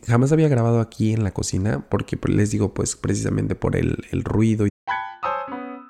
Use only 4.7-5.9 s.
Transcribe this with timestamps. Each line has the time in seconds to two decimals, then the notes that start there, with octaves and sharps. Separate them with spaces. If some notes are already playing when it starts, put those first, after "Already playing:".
4.87 G5 A5 B5 F#6 G#6 C#7
5.23 C5 C#5 G#5 A5 D#6 E6
5.48 B3 C#4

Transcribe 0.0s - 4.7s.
Jamás había grabado aquí en la cocina porque pues, les digo pues precisamente por el, ruido y